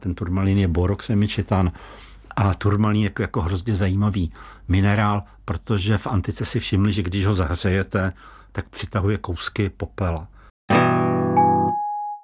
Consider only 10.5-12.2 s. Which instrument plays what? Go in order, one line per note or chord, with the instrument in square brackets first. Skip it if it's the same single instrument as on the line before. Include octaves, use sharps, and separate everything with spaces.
[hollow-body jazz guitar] G2 B2 E3
[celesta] G#5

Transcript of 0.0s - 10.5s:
ten turmalin je boroxemičitan. A turmalin je jako, jako hrozně zajímavý minerál, protože v antice si všimli, že když ho zahřejete, tak přitahuje kousky popela.